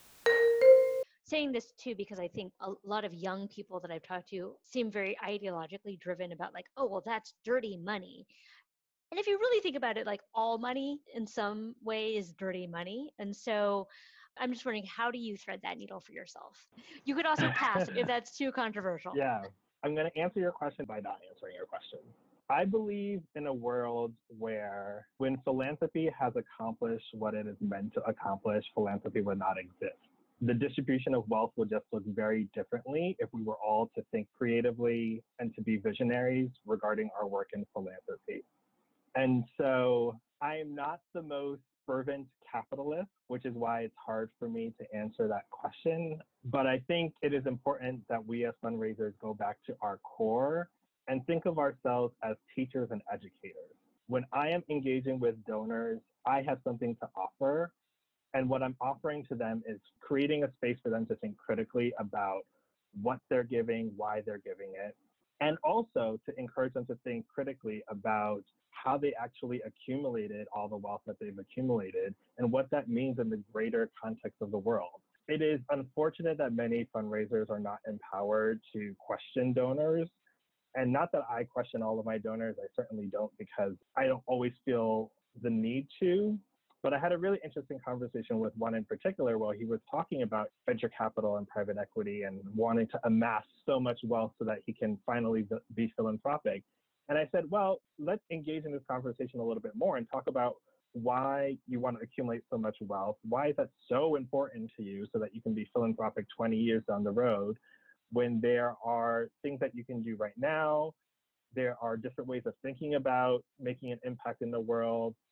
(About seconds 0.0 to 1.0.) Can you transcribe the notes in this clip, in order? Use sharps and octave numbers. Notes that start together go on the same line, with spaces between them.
A#4
C5